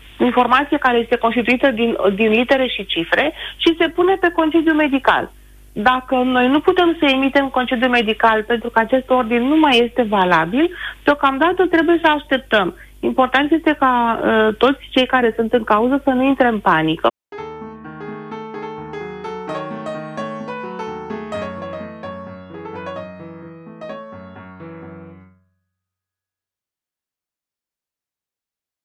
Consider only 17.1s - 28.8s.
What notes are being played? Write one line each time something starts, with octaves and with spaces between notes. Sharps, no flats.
G#4
D#2 A4
A3
D#3
G#4
A3
A3 A4
D#3 G#4
A4
D#2
G#4
F#3
F#3 A4
D#3 D#5
C#5
A3
D#5
D#3
A3 C#5
A3
B4
F#3
A4
D#2
A3 G#4
F#2 D#5
C#5
E3
C#5
D#5
A3
F#2 C#5
F#2
E3 G#4
A4
F#2 B4
C#5
F#2 D#5
E3
E3
A3
D#5
A3 C#5
F#2
F#2
E3
F#2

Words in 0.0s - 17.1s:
informație care este constituită din, din litere și cifre și se pune pe concediu medical. Dacă noi nu putem să emitem concediu medical pentru că acest ordin nu mai este valabil, deocamdată trebuie să așteptăm. Important este ca uh, toți cei care sunt în cauză să nu intre în panică,